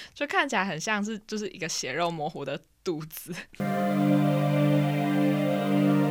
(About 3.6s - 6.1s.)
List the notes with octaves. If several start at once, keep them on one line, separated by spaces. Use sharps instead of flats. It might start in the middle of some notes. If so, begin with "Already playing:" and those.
Already playing: D3 G3 D4 C5 D5 D#5 F5
C5 D#5
A#4 D5